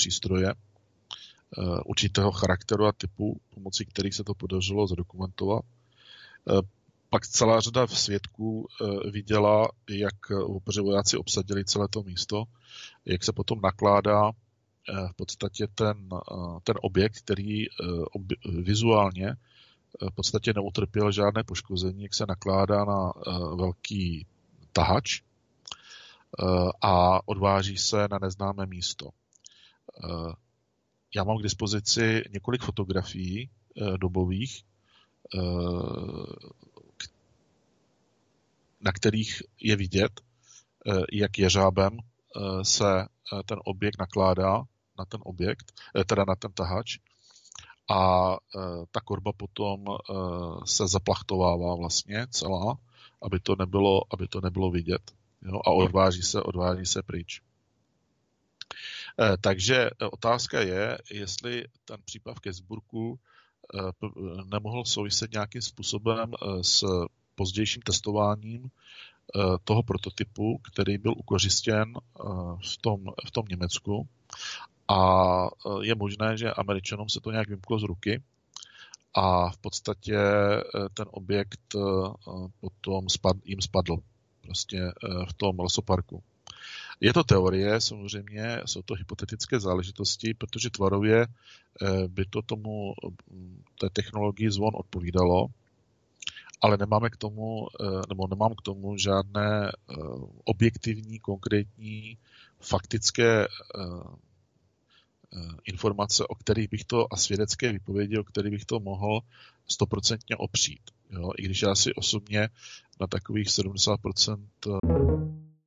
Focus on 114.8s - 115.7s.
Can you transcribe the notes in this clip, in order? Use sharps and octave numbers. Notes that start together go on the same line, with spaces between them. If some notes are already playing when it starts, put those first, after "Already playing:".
E2
E3
C#3
E2
D#3